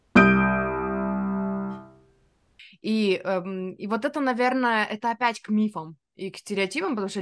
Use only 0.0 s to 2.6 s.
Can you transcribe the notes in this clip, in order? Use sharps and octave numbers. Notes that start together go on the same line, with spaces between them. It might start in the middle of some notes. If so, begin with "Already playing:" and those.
C2 D#6 G6 D7